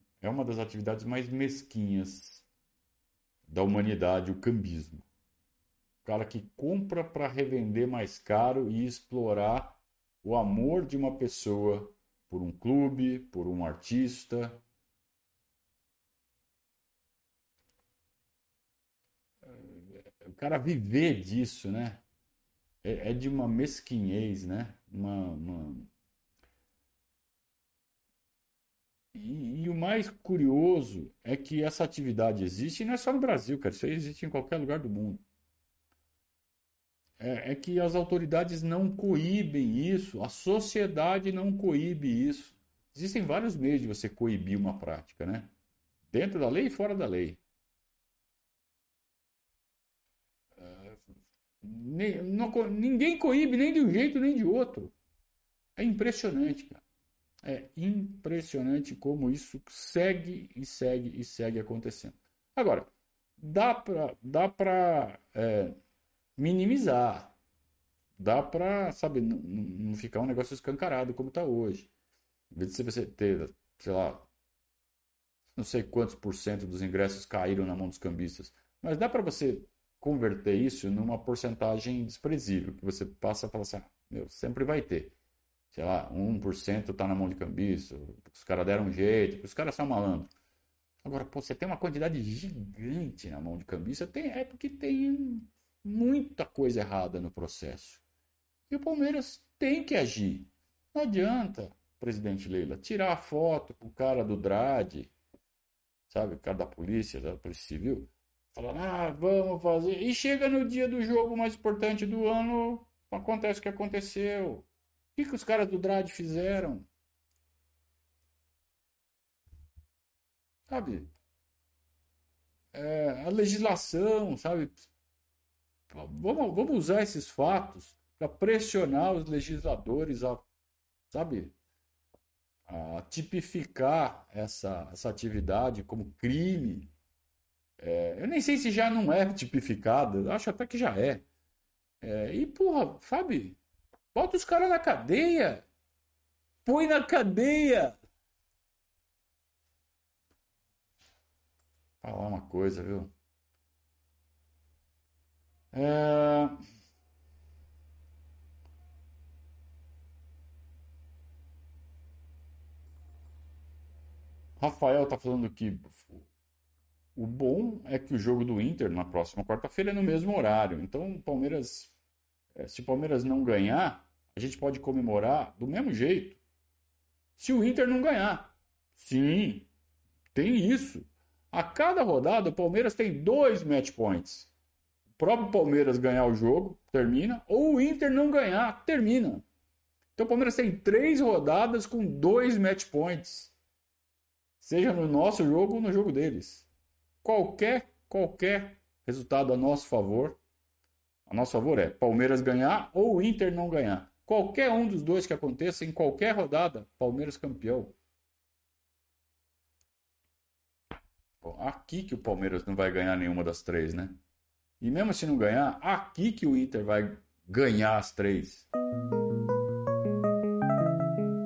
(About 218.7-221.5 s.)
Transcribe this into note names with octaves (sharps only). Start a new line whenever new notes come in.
B3 D#5
A#2
G#3 A#4
A#2
A#2 B4
A#2
A#2 C#5
G#3
G#3 D#5
G#3
C#3 G5
E5
E3 D#5
E5
C#3 E5
G#3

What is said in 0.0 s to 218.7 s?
É uma das atividades mais mesquinhas da humanidade, o cambismo cara que compra para revender mais caro e explorar o amor de uma pessoa por um clube, por um artista. O cara viver disso, né? É, é de uma mesquinhez, né? Uma, uma, E, e, o mais curioso é que essa atividade existe e não é só no Brasil, cara. Isso existe em qualquer lugar do mundo. É, é que as autoridades não coíbem isso, a sociedade não coíbe isso. Existem vários meios de você coibir uma prática, né? Dentro da lei e fora da lei. É, ninguém coíbe nem de um jeito nem de outro. É impressionante, cara. É impressionante como isso segue e segue e segue acontecendo. Agora, dá para dá pra, é, minimizar. Dá para, sabe, não ficar um negócio escancarado como está hoje. Em vez de você ter, sei lá, não sei quantos por cento dos ingressos caíram na mão dos cambistas, mas dá para você converter isso numa porcentagem desprezível, que você passa a falar assim, ah, meu, sempre vai ter sei lá, 1% está na mão de cambista, os caras deram um jeito, os caras são malandros. Agora, pô, você tem uma quantidade gigante na mão de cambista, tem, é porque tem muita coisa errada no processo. E o Palmeiras tem que agir. Não adianta, presidente Leila, tirar a foto com o cara do DRAD, sabe, o cara da polícia, da Polícia Civil, falar, ah, vamos fazer. E chega no dia do jogo mais importante do ano, acontece o que aconteceu que, que os caras do Drade fizeram? Sabe? É, a legislação, sabe? Vamos, vamos usar esses fatos para pressionar os legisladores a, sabe, a tipificar essa, essa atividade como crime. É, eu nem sei se já não é tipificada, acho até que já é. é e, porra, sabe, Bota os caras na cadeia. Põe na cadeia. Falar uma coisa, viu? É... Rafael tá falando que o bom é que o jogo do Inter na próxima quarta-feira é no mesmo horário. Então, o Palmeiras, é, se o Palmeiras não ganhar, a gente pode comemorar do mesmo jeito. Se o Inter não ganhar. Sim, tem isso. A cada rodada, o Palmeiras tem dois match points. O próprio Palmeiras ganhar o jogo, termina, ou o Inter não ganhar, termina. Então o Palmeiras tem três rodadas com dois match points. Seja no nosso jogo ou no jogo deles. Qualquer, qualquer resultado a nosso favor, a nosso favor é Palmeiras ganhar ou Inter não ganhar. Qualquer um dos dois que aconteça, em qualquer rodada, Palmeiras campeão. Bom, aqui que o Palmeiras não vai ganhar nenhuma das três, né? E mesmo se não ganhar, aqui que o Inter vai ganhar as três.